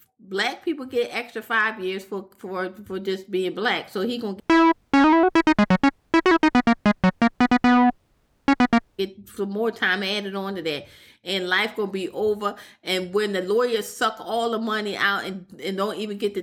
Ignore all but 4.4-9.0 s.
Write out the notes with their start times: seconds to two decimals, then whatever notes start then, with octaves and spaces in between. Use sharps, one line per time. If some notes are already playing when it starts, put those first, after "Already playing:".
4.50 E4
4.93 C#4
5.04 D#4
5.12 E4
5.23 F#4
5.35 E4
5.47 D#4
5.59 G#3
5.70 F#3
5.83 C#4
6.14 E4
6.26 F#4
6.31 E4
6.43 D#4
6.55 B3
6.67 A#3
6.86 G#3
7.04 F#3
7.22 A#3
7.40 B3
7.51 B3
7.64 B3
8.48 C#4
8.60 B3
8.73 A#3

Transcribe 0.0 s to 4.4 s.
Black people get extra five years for for for just being black, so he gonna